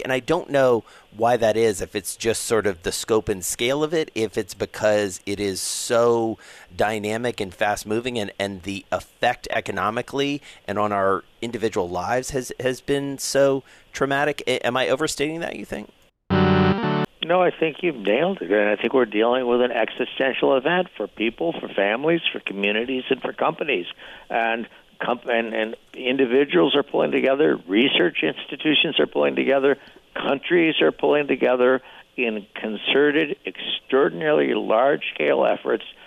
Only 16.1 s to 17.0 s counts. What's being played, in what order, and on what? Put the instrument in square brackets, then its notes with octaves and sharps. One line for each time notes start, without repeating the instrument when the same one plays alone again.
[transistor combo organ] F#2 D3 F#3 G3
A#3
D3 F#3 A3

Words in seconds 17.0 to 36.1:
No, I think you've nailed it. And I think we're dealing with an existential event for people, for families, for communities, and for companies. And and, and individuals are pulling together, research institutions are pulling together, countries are pulling together in concerted, extraordinarily large scale efforts